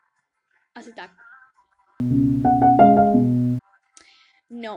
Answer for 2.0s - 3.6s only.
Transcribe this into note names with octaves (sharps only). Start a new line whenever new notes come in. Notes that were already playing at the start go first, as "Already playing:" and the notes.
Already playing: B2
C#2
B2 F#5
F#5
G#3 F5
F5
B2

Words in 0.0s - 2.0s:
Asi tak.